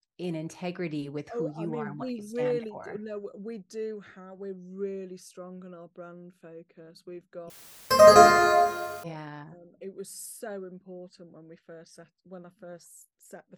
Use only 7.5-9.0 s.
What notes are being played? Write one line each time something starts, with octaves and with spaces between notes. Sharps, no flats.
C5
D#5
G#4
F4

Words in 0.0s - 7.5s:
in integrity with who Oh, you mean, are and what we you stand really for do. No, we do have. We're really strong on our brand focus. We've got.